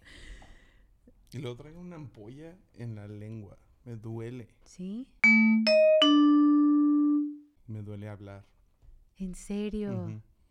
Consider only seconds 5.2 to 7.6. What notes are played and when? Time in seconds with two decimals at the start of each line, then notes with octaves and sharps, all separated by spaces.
5.24 A3
5.67 D#5
6.02 D4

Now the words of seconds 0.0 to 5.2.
y luego traigo una ampolla en la lengua. Me duele. ¿Sí?